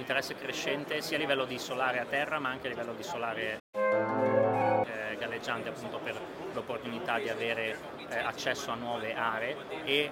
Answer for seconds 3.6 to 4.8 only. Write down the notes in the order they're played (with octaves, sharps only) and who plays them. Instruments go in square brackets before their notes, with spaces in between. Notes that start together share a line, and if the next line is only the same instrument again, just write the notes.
[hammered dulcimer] G#3 [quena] C5
[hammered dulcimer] A2 A3
C3 C4
[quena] C5
[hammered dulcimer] A2 A3 [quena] C#5
[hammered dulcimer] F#3
[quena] G#5
[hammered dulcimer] E3 [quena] F#5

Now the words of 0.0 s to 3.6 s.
interesse crescente sia a livello di solare a terra ma anche a livello di solare